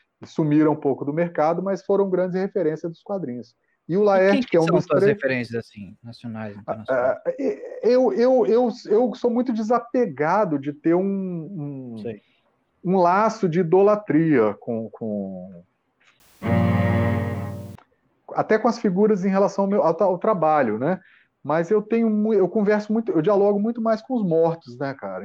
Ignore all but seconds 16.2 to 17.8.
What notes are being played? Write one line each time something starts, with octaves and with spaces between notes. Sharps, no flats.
G2 A#2 C#3 F3